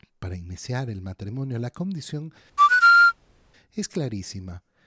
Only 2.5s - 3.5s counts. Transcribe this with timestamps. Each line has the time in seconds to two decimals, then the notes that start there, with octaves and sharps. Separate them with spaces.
2.59 D6
2.70 F#6
2.81 F6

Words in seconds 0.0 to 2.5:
iniciar el matrimonio, la condición